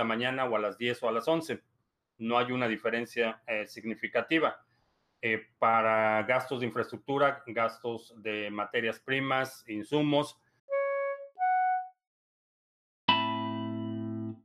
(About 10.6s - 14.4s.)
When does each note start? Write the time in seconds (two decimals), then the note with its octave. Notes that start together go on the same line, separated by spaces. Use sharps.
10.71 C#5
11.39 F#5
13.09 A2 C4 E5 A5 B5